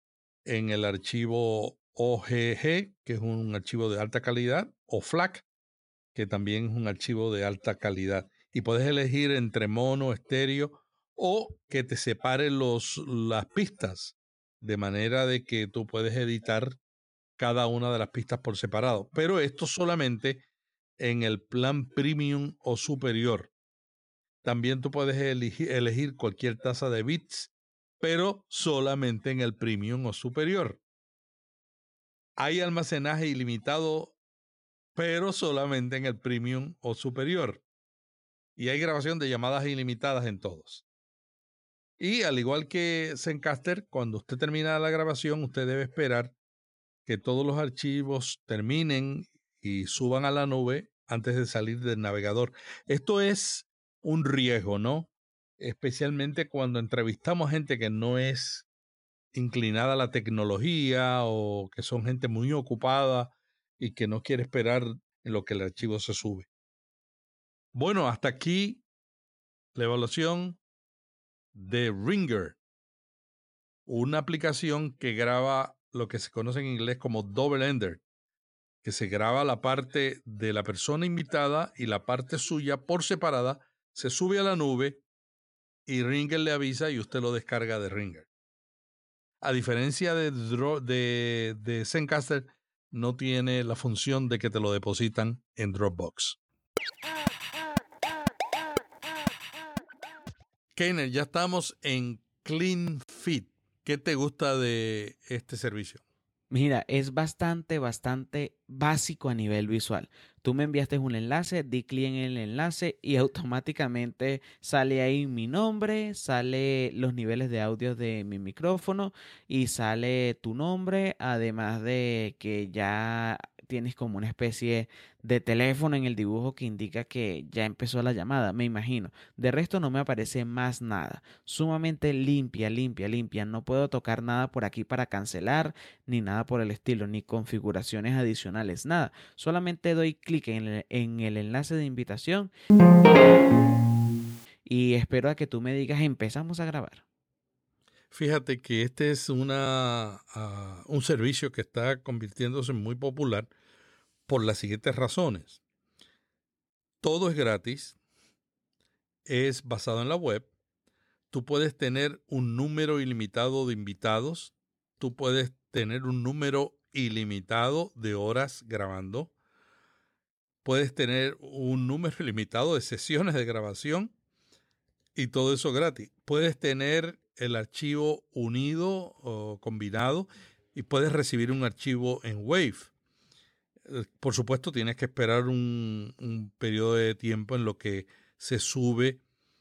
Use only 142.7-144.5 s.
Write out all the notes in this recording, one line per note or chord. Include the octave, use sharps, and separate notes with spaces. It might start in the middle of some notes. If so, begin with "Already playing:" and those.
Already playing: G#3
F3
A#4
C#4 G#4 C5
A#2